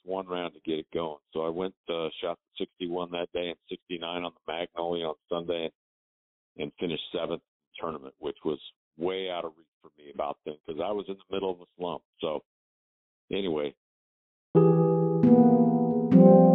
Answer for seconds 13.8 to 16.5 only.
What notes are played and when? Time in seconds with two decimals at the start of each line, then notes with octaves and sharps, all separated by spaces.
14.55 E3 G4 G#4
15.23 A#3 B3
16.12 F3 G3 C4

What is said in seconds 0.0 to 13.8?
one round to get it going. So I went uh, shot 61 that day and 69 on the Magnolia on Sunday, and finished seventh tournament, which was way out of reach for me about then because I was in the middle of a slump. So anyway,